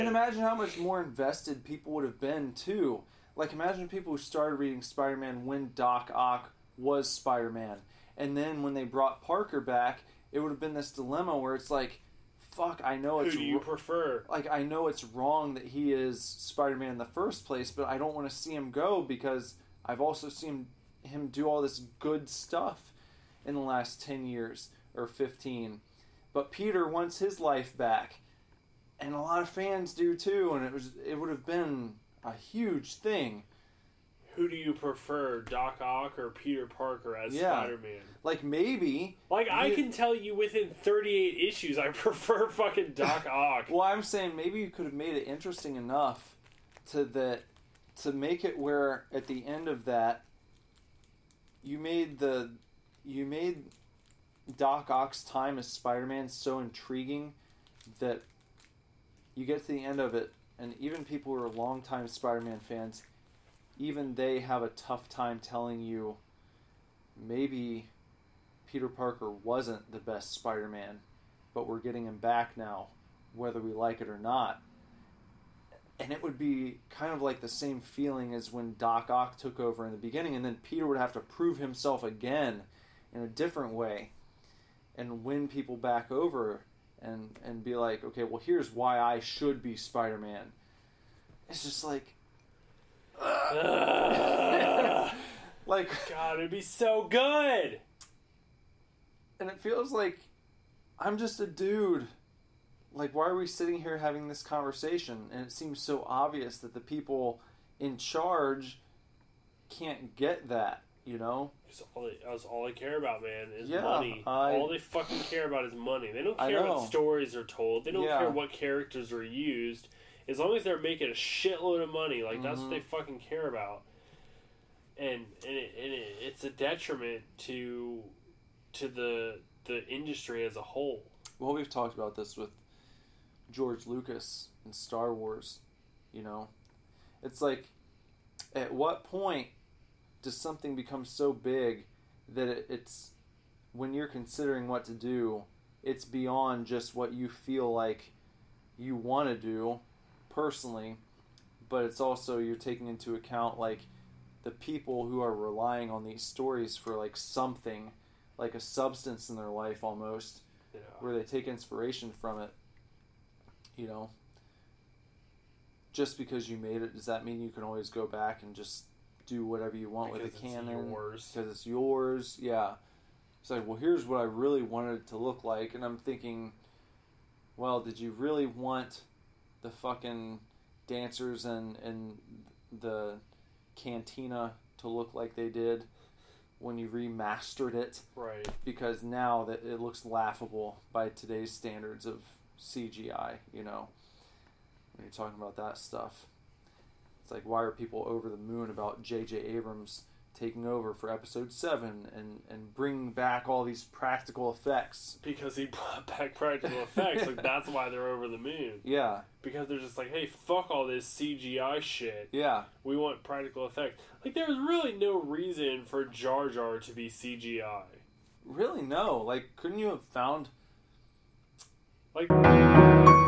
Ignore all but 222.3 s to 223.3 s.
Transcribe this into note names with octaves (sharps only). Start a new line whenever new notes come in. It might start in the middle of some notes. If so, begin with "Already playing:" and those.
Already playing: E2 D#3 F#3
E2
D#3 F#3
C#6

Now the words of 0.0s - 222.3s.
And imagine how much more invested people would have been too. Like imagine people who started reading Spider-Man when Doc Ock was Spider-Man, and then when they brought Parker back, it would have been this dilemma where it's like, "Fuck, I know it's. Who do you prefer? like I know it's wrong that he is Spider-Man in the first place, but I don't want to see him go because I've also seen him do all this good stuff in the last 10 years or 15. But Peter wants his life back. And a lot of fans do too, and it was it would have been a huge thing. Who do you prefer, Doc Ock or Peter Parker as Yeah. Spider-Man? Like maybe Like I can tell you within 38 issues, I prefer fucking Doc Ock. Well, I'm saying maybe you could have made it interesting enough to that to make it where at the end of that you made the you made Doc Ock's time as Spider-Man so intriguing that you get to the end of it and even people who are longtime Spider-Man fans even they have a tough time telling you maybe Peter Parker wasn't the best Spider-Man but we're getting him back now whether we like it or not. And it would be kind of like the same feeling as when Doc Ock took over in the beginning, and then Peter would have to prove himself again in a different way and win people back over and, and be like, okay, well, here's why I should be Spider Man. It's just like, like, God, it'd be so good. and it feels like I'm just a dude. Like, why are we sitting here having this conversation? And it seems so obvious that the people in charge can't get that, you know? That's all, they, that's all they care about, man, is Yeah, money. I- all they fucking care about is money. They don't care what stories are told. They don't Yeah. care what characters are used. As long as they're making a shitload of money, like that's Mhm. what they fucking care about. And and, it, and it, it's a detriment to to the the industry as a whole. Well, we've talked about this with George Lucas and Star Wars, you know? It's like, at what point does something become so big that it, it's, when you're considering what to do, it's beyond just what you feel like you want to do personally, but it's also you're taking into account like the people who are relying on these stories for like something, like a substance in their life almost know? where they take inspiration from it. You know, just because you made it, does that mean you can always go back and just do whatever you want Because with the canon? yours. Because it's yours, yeah. It's like, well, here's what I really wanted it to look like, and I'm thinking, well, did you really want the fucking dancers and and the cantina to look like they did when you remastered it? Right. because now that it looks laughable by today's standards of CGI, you know, when you're talking about that stuff. It's like, why are people over the moon about J.J. Abrams taking over for episode seven and and bringing back all these practical effects. because he brought back practical effects. like that's why they're over the moon. Yeah, Because they're just like, hey, fuck all this CGI shit. yeah, We want practical effects. Like there was really no reason for Jar Jar to be CGI. really no. Like, couldn't you have found? Like